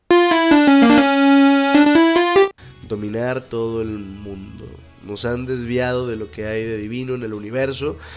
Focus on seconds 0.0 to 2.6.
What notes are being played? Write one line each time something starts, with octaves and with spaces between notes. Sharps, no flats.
F4
E4
D4
C#4
A#3
D4
C#4
D4
D4
E4
F4
G4